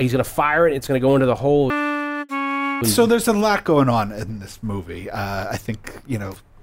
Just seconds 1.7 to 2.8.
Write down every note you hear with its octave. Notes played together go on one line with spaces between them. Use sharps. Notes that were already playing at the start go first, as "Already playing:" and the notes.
Already playing: D4
C#4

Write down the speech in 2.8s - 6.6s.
And, So there's a lot going on in this movie. Uh, I think you know,